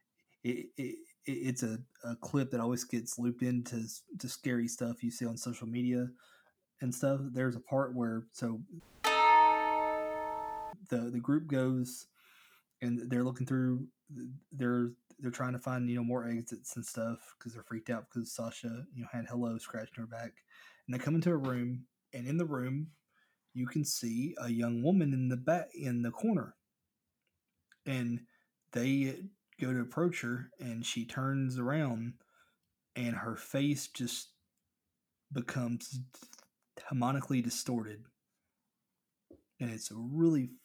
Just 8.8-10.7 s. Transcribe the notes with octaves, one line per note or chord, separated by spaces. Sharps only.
D#4 A4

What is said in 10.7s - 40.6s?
the the group goes and they're looking through they're they're trying to find you know more exits and stuff because they're freaked out because Sasha you know had hello scratched in her back and they come into a room and in the room you can see a young woman in the back in the corner and they go to approach her and she turns around and her face just becomes demonically distorted. And it's a really